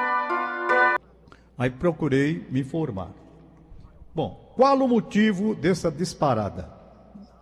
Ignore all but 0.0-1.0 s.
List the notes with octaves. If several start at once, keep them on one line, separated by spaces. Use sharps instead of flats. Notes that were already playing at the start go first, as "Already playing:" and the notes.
Already playing: B3 D4 B4 D5
F4
B3 B4 D5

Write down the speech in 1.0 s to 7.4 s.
Aí procurei me informar. Bom, qual o motivo dessa disparada?